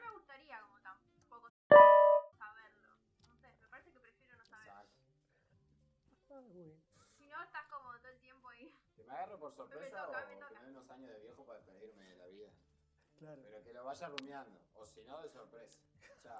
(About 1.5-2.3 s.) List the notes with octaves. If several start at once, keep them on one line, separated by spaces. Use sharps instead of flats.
D5 D#5 B5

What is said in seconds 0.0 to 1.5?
no me gustaría como tampoco